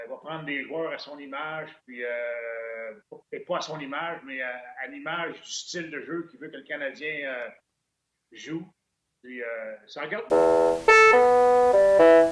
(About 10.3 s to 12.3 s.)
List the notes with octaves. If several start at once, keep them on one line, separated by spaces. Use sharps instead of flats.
E2
A4
B3
G3
E3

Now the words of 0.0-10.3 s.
il va prendre des joueurs à son image, puis et pas à son image, mais à, à l'image du style de jeu qu'il veut que le Canadien joue. Puis, euh, ça regarde